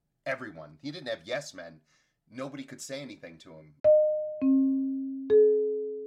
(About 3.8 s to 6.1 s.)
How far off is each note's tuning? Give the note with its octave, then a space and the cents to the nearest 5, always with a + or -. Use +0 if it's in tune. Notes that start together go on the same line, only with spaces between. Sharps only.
D#5 -30
C4 +45
G#4 +45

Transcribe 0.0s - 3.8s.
everyone. He didn't have yes men. nobody could say anything to him.